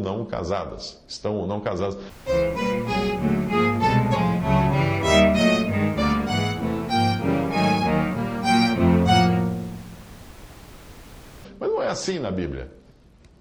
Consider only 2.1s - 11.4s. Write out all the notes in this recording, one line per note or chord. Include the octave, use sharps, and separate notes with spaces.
C#2 C#3 E3 C5
A#2 G3 A#3 B4
C2 A#2 F#3 G#4
D#2 D3 F#3 A3
G#2 F3 A#3 G#4
C2 B2 G#3 A4
A2 F3 G#3 C#5
C#2 C#3 F#3 A3
G2 E3 G3
D#2 D#3 G3 E5
A#2 F#3 A3 D#5
G2 D#3 G#3
D2 D3 G3 A#3 D5
G#2 E3 G#3 F#5
E2 C3 E3 A3
G#2 F3 A#3 G5
F#2 C#3 E3 G3 A#3
G#2 D#3 F#3 A3 G#5
D#2 D#3 F#3 A#3
A#2 G3 A#3
A#2 F#3 A#3 G5
F2 C3 F3 A3
A2 F3 A#3 F#5